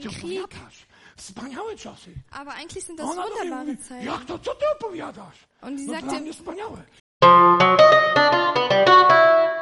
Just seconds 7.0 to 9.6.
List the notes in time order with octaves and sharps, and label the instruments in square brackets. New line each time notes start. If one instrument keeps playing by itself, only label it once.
[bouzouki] F3
F#3
D#5
D#5
D4
F4
B3
G3
F#4
E4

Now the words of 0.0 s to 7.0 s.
Krieg. opowiadasz? Wspaniałe czasy. Aber eigentlich sind das Ona wunderbare mówi, Zeiten. jak to, co ty opowiadasz? Und die No sagte, dla mnie wspaniałe.